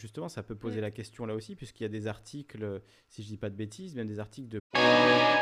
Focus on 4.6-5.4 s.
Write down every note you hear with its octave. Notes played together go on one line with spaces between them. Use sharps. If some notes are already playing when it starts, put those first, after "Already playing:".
B2 D4 D#4 B4 C#5 G#5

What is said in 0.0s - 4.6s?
justement, ça peut poser la question là aussi, puisqu'il y a des articles, si je dis pas de bêtises, même des articles de